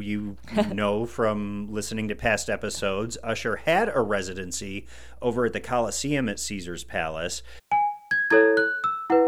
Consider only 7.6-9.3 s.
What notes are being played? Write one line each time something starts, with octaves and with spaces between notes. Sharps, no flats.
G#5
G#6
E4 A4 C#5 G#6
F#6
E6
E4 B4 F#5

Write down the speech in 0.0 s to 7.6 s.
You know from listening to past episodes, Usher had a residency over at the Coliseum at Caesar's Palace.